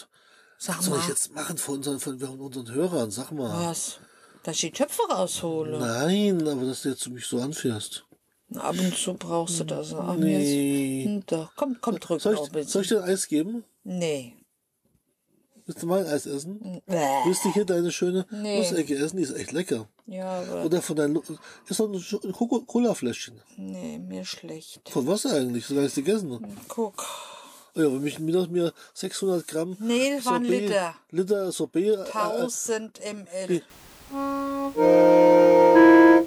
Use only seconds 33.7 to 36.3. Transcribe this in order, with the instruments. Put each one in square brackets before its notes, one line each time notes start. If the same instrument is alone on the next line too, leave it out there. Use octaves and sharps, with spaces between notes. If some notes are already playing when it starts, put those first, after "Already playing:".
[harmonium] C#4
F3 D#4 A#4
[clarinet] E4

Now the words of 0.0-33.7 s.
Sag soll ich jetzt machen von unseren, von unseren Hörern? Sag mal. Was? Dass ich die Töpfe raushole. Nein, aber dass du jetzt mich so anfährst. Ab und zu brauchst du das. Ach, Nee. Jetzt, hm, doch, komm, komm, drück Soll ich, bisschen. soll ich dir ein Eis geben? Nee. Willst du mein Eis essen? Bäh. Willst du hier deine schöne Nee. Nussecke essen? Die ist echt lecker. Ja, aber Oder von deinem, ist doch ein Cola-Fläschchen. nee, mir schlecht. Von was eigentlich? So gar nicht gegessen. Guck. Oh ja, wenn mich mir, mir 600 Gramm Nee, das war Sorbet- Liter. Liter Sorbet, äh, 1000 ml.